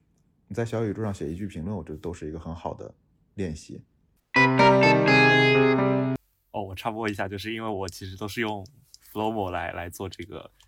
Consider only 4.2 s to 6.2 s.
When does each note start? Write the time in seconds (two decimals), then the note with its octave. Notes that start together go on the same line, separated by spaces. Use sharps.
4.36 C3 B4
4.59 G3 A#4
4.83 D#3 A4
5.08 C3 G#4
5.31 C3
5.55 C3
5.78 G3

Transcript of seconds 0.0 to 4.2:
你在小宇宙上写一句评论，我觉得都是一个很好的练习。